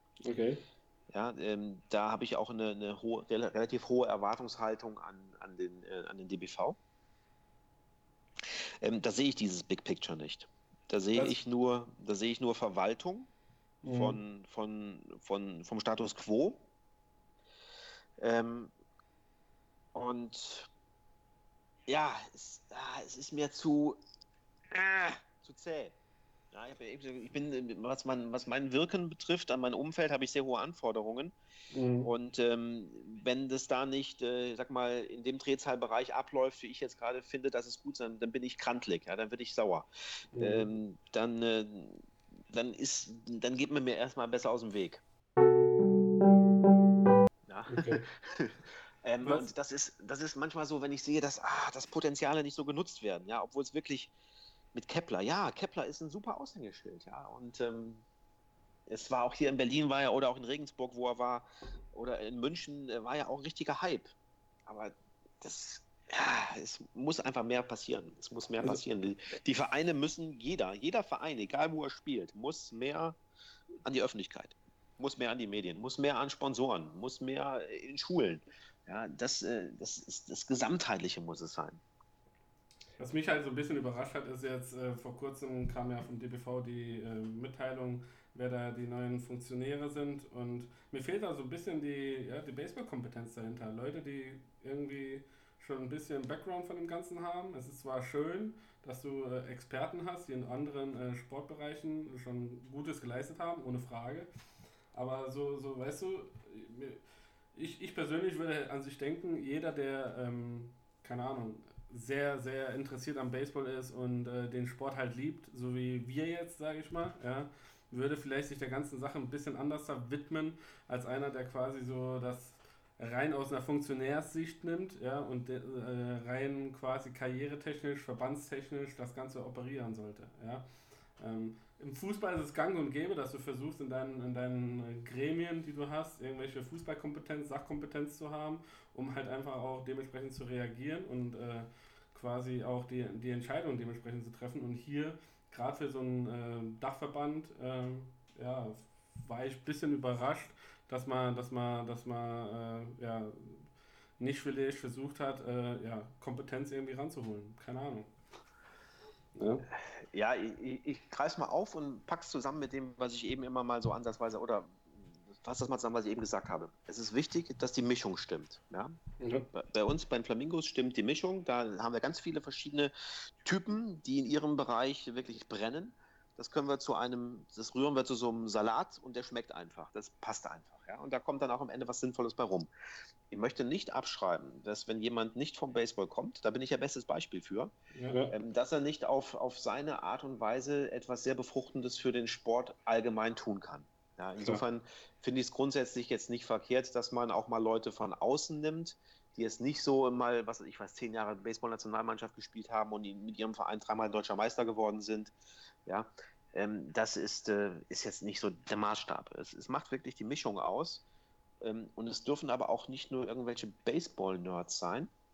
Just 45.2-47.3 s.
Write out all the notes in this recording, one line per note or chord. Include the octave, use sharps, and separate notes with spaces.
C3 F#4 A4
G3
G3
G3
A2 G4 B4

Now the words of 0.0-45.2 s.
Okay. Ja, ähm, da habe ich auch eine, eine hohe, relativ hohe Erwartungshaltung an, an, den, äh, an den DBV. Ähm, da sehe ich dieses Big Picture nicht. Da sehe ich nur, da sehe ich nur Verwaltung mhm. von, von, von, vom Status quo. Ähm, und ja, es, ah, es ist mir zu, ah, zu zäh. Ja, ich, bin, was, mein, was mein Wirken betrifft, an mein Umfeld habe ich sehr hohe Anforderungen. Mhm. Und ähm, wenn das da nicht, äh, sag mal, in dem Drehzahlbereich abläuft, wie ich jetzt gerade finde, dass es gut ist, dann bin ich krantlig, ja, dann werde ich sauer. Mhm. Ähm, dann, äh, dann ist, dann geht man mir erstmal besser aus dem Weg.